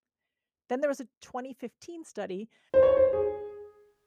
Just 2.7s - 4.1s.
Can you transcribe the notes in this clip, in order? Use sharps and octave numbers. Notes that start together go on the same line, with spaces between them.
C5
C#5
C5
G#4